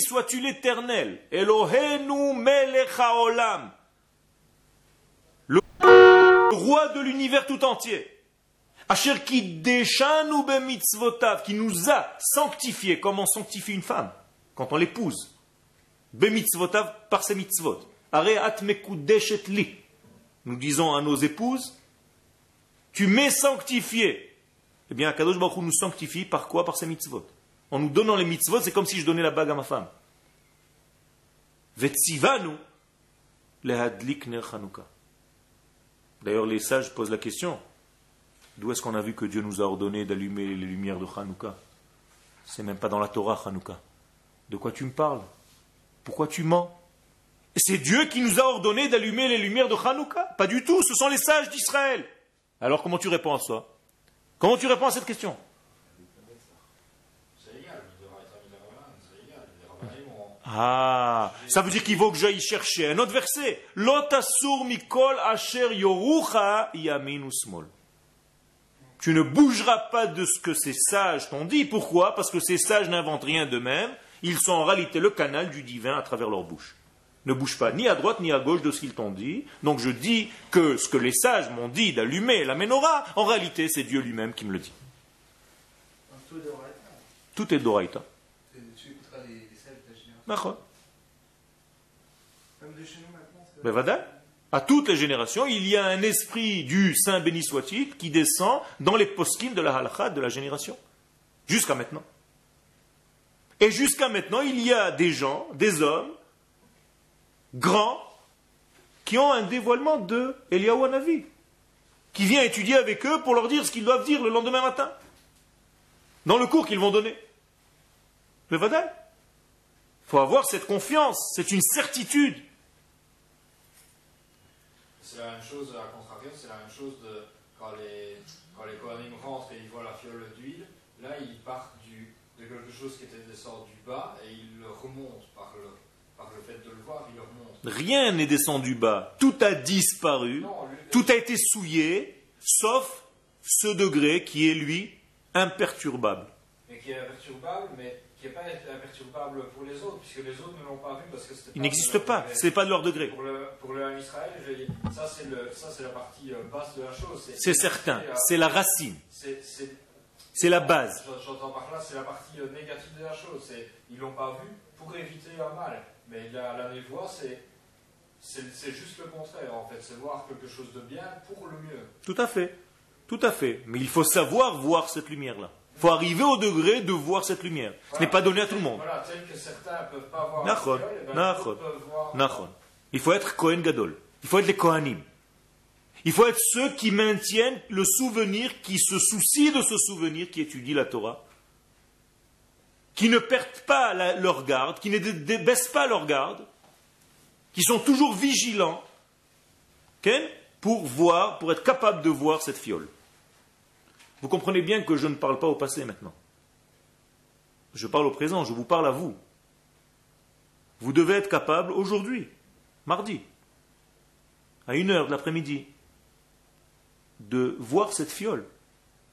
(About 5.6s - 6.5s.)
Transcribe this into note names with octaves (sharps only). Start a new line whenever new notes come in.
F#4 A#4 D6